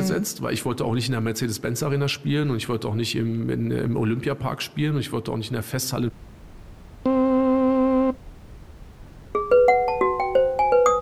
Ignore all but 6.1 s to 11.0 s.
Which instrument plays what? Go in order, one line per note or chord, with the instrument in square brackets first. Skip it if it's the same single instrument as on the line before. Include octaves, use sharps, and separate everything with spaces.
[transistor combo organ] C4
[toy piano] G#4
B4
F#5
A5
F#4
G5
C5
G#5
B4
D#6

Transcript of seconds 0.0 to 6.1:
gesetzt, weil ich wollte auch nicht in der Mercedes-Benz Arena spielen und ich wollte auch nicht im, in, im Olympiapark spielen und ich wollte auch nicht in der Festhalle in